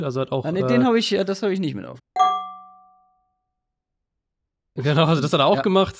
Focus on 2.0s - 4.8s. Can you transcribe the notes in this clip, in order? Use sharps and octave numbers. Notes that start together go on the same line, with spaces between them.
F#5 D6